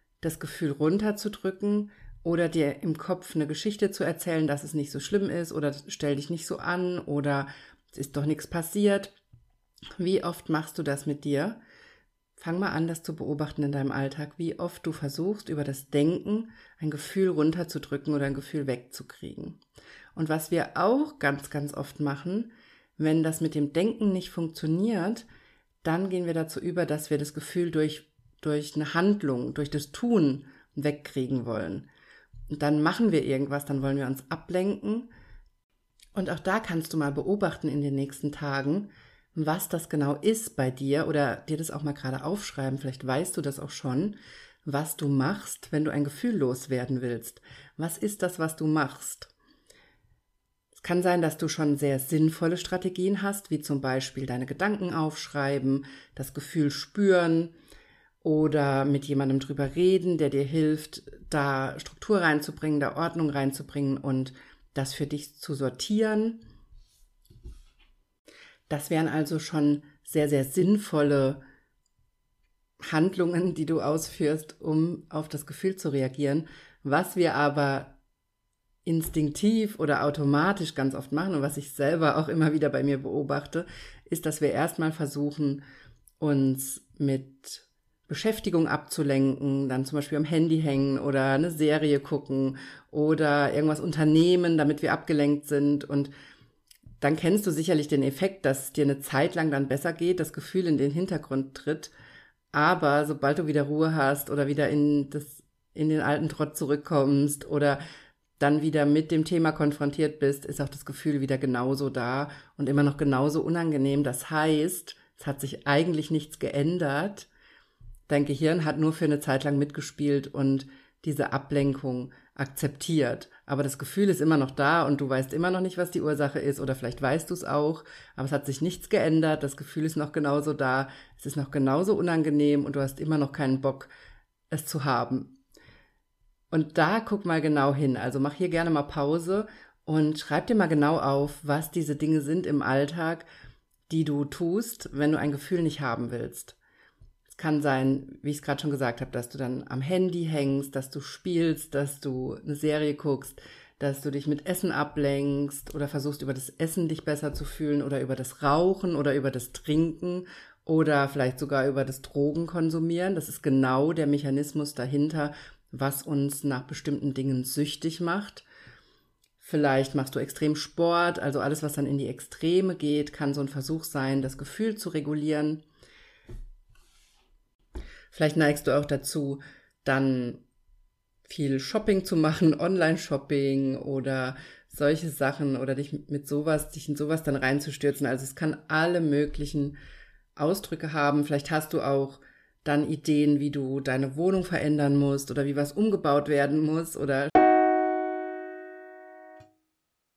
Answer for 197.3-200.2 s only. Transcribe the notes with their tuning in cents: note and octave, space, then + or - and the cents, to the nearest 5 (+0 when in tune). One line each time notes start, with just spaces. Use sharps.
D#4 +20 F#4 +0